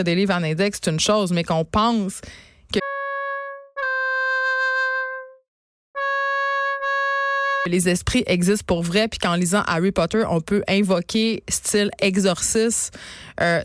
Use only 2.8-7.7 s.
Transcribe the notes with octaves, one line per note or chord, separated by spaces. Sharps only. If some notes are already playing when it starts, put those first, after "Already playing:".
Already playing: C#5
C#5
C5
C#5
C#5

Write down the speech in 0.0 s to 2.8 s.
des livres en index, c'est une chose, mais qu'on pense que